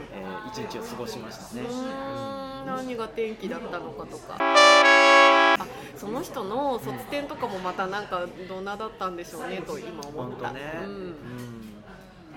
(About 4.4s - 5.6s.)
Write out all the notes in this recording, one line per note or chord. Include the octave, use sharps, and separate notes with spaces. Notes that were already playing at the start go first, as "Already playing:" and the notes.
Already playing: C#4 E4 G4
D5
C#5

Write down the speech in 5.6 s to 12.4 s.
あその人の卒展とかもまたなんかどんなだったんでしょうねと今思った。ね、うん。うん。